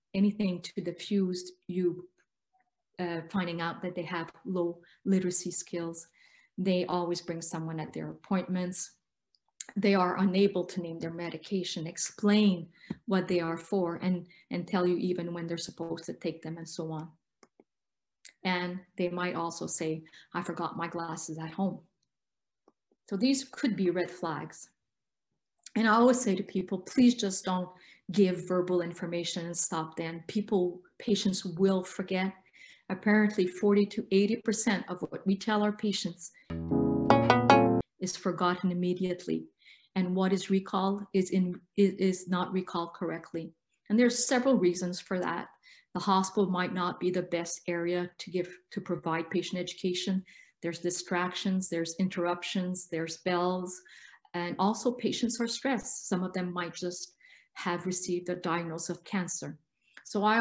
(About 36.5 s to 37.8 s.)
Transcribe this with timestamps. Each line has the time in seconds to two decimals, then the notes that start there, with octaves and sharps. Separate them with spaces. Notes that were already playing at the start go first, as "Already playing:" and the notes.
Already playing: E2
36.71 C#3 E3 G#3 B3
37.10 A#2 C#4
37.30 B3
37.50 G3 C4 C#4 F4 A4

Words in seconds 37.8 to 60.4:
is forgotten immediately and what is recalled is, in, is not recalled correctly. And there's several reasons for that. The hospital might not be the best area to give to provide patient education. There's distractions, there's interruptions, there's bells, and also patients are stressed. Some of them might just have received a diagnosis of cancer. So I